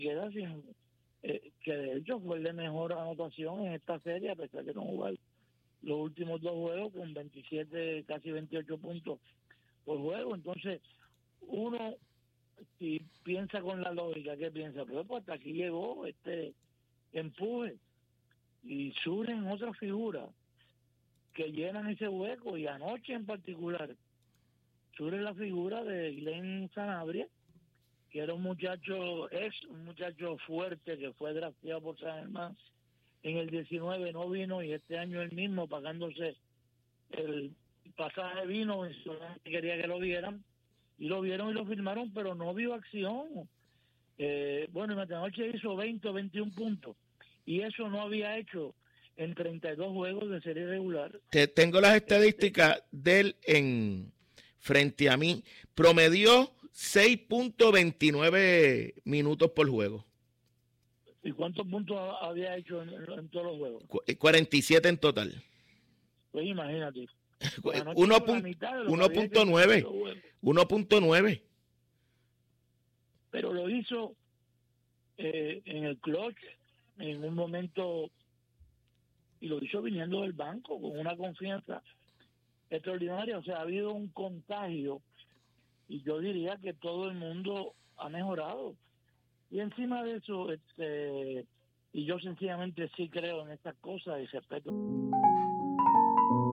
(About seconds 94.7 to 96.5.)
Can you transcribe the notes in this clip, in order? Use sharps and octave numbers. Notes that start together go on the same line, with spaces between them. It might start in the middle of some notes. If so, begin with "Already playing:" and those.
Already playing: G#3 B3
C3
G5
F#3 G#5
C#4
B5
A#5
A#3 A5
B5
B2